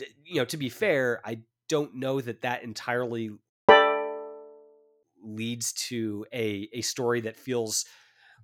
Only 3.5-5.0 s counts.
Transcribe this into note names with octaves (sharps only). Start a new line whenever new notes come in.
A4 D5 G5 B5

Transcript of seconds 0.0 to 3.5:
you know to be fair i don't know that that entirely